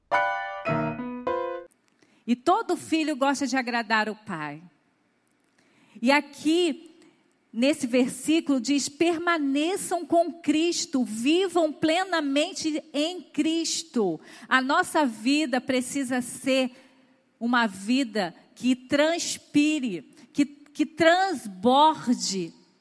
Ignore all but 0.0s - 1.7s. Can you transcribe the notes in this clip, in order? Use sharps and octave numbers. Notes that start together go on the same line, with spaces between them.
D5 F5 G5 B5 F#6 C#7
B1 D#3 A#3 E5 D#7
B3
F4 B4 C5